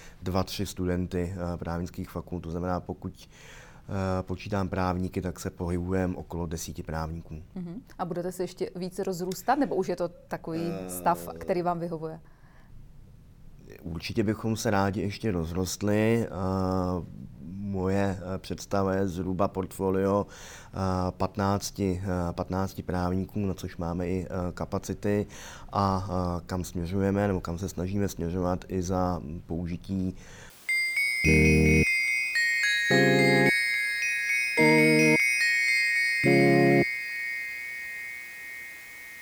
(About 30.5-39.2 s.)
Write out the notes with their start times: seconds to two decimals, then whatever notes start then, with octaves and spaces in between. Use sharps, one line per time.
30.69 C7
30.97 C#7
31.24 D#2 D#3 G3 A#3 D#7
31.45 D#7
31.66 C#7
31.87 C7
32.08 C7
32.35 A#6
32.63 G#6
32.90 C#3 G3 C4 F4 G#4 A#6
33.19 C7
33.46 C#7
33.74 C#7
34.02 D#7
34.29 C#7
34.57 D#3 A#3 D#4 A#4 C7
34.78 C#7
34.99 D#7
35.20 C#7
35.41 A#6
35.68 C7
35.96 C#7
36.24 C#3 F3 G#3 C#4 F4 C7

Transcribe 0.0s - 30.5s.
dva, tři studenty právnických fakult, to znamená, pokud počítám právníky, tak se pohybujeme okolo desíti právníků. Uh-huh. A budete se ještě více rozrůstat, nebo už je to takový stav, který vám vyhovuje? Určitě bychom se rádi ještě rozrostli moje eh, představa je zhruba portfolio 15, eh, 15 eh, právníků, na což máme i kapacity a kam směřujeme nebo kam se snažíme směřovat i za použití